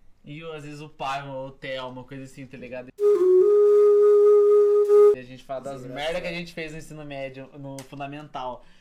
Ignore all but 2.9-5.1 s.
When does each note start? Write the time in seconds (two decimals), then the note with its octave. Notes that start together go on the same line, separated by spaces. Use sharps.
3.00 G#4
3.15 F4
3.20 F#4
3.41 G#4
4.86 G#4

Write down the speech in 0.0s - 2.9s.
e às vezes o pai, ou o Theo, uma coisa assim, tá ligado?